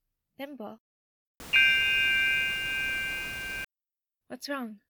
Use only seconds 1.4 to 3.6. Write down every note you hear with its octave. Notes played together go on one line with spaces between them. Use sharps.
G6 C7 D7 D#7 F7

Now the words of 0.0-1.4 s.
Thimble,